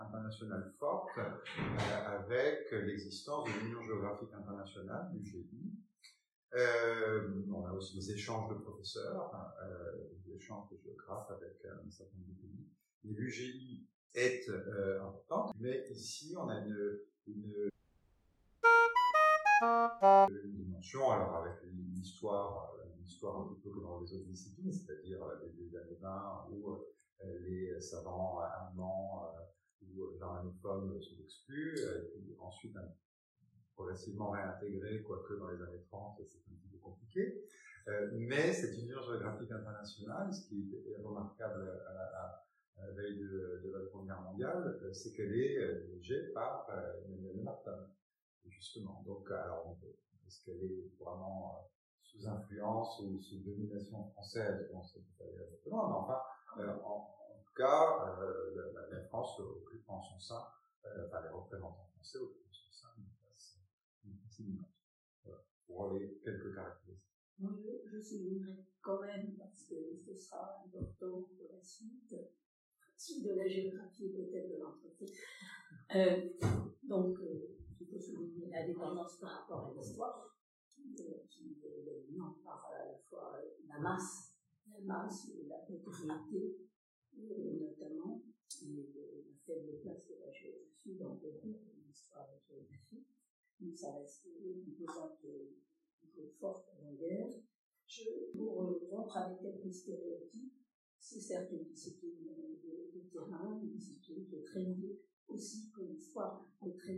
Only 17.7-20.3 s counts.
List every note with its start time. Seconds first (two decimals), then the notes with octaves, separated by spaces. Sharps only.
18.64 A#4
18.96 B5
19.14 D#5
19.46 G#5
19.61 A#3
20.02 G3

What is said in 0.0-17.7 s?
internationale forte euh, avec l'existence de l'Union géographique internationale, l'UGI. Euh, on a aussi des échanges de professeurs, euh, des échanges de géographes avec un certain nombre de pays. L'UGI est euh, importante, mais ici on a une, une,